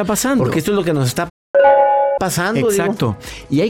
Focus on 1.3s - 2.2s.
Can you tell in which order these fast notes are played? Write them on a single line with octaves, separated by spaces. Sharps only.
C#5 C5 G#5 D#5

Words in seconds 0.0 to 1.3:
pasando? Porque esto es lo que nos está